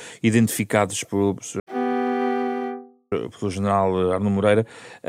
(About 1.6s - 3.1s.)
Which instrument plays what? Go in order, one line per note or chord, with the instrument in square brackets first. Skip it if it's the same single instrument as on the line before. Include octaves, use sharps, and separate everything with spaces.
[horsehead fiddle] B3 G4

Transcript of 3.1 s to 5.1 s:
pelo general Arno Moreira,